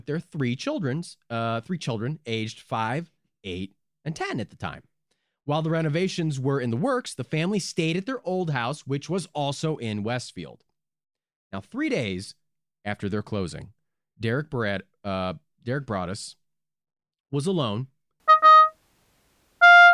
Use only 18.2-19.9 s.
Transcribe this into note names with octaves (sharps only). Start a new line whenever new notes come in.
D#5
D#5
F5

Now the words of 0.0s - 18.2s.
with their three children's, uh, three children aged five, eight, and ten at the time. While the renovations were in the works, the family stayed at their old house, which was also in Westfield. Now, three days after their closing, Derek Brad, uh, Derek Broaddus was alone